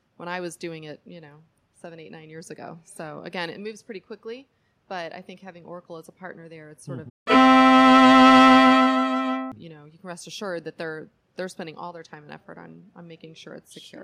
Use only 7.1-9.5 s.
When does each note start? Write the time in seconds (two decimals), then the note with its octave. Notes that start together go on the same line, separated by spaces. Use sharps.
7.28 C4 E5